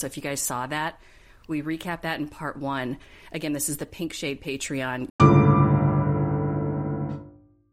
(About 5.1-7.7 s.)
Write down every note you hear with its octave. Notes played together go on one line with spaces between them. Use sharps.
G1 C#2 A2 D6